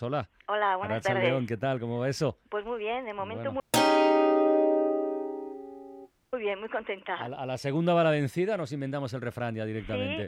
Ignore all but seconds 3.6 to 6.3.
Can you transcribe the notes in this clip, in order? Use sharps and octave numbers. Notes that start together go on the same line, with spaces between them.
C#4 D#4 G4 G#4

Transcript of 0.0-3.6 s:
Hola. Hola, buenas Arantxa tardes. León, ¿qué tal? ¿Cómo va eso? Pues muy bien, de momento Bueno.